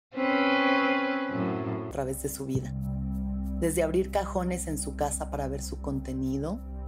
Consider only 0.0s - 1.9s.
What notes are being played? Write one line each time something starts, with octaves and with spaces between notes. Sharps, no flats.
C4 C#4 B4
F#2 A2